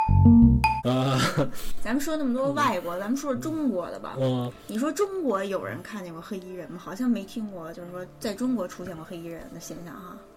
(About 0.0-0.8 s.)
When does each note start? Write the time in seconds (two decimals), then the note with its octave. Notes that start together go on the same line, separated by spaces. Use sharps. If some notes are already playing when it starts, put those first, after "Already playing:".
Already playing: A5
0.09 F#1
0.25 A#3
0.42 C2
0.64 A5